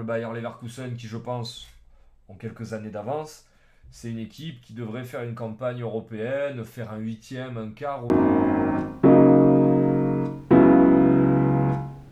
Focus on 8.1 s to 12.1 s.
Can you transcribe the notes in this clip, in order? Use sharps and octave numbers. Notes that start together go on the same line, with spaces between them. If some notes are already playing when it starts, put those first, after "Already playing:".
Already playing: G#1 F#2 D#3 F#3 A#3
C#3 F#3 A#3 D#4
C#2 C#3 F#3 B3 E4